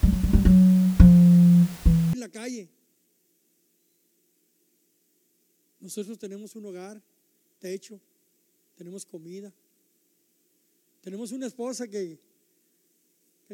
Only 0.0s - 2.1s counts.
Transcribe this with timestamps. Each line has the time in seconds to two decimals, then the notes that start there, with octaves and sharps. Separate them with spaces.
0.03 G3
0.12 F#3
0.23 G3
0.33 G3
0.45 F#3
1.00 F3
1.86 E3